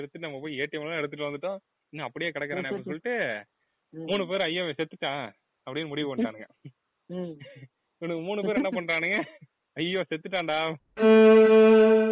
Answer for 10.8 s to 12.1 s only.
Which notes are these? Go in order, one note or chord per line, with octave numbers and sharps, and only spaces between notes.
A3
A3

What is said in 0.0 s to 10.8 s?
எடுத்து நம்ம போய் ஏடிஎம் எல்லாம் எடுத்துட்டு வந்துட்டோம் இன்னும் அப்படியே கிடக்குறானே அப்படின்னு சொல்லிட்டு. மூணு பேர் ஐயோ செத்துட்டான் அப்படின்னு முடிவு பண்ணிட்டானுங்க. இவனுக்கு மூணு பேர் என்ன பண்றானுங்க ஐயோ செத்துட்டான்டா